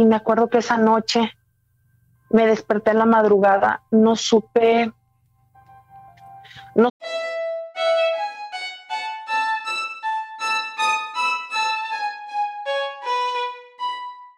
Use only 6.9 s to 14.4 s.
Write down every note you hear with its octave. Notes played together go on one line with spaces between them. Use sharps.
E5
E5 F#5
G#5
F#5
F#5 A5
A5 E6
E6
A5
A5 E6
A5 D#6
B5 E6
A5 E6
G#5
G#5
C#5 G#5
B4 B5
B5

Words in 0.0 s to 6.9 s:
me acuerdo que esa noche me desperté en la madrugada, no supe, no